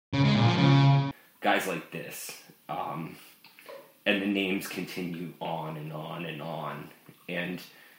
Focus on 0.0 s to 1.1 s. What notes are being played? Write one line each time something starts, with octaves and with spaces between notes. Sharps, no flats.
C#3
G#3
A#2
F3
C#3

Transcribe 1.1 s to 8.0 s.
guys like this. Um, and the names continue on and on and on. And